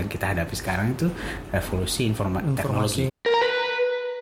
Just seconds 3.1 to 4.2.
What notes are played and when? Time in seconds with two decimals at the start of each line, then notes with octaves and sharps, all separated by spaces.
3.26 A#4
3.34 A#5
3.41 B4